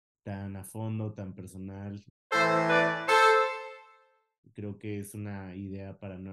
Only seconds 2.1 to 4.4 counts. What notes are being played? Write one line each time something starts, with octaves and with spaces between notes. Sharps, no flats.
A2 E3 A4 C5
B4 D5
A4 C5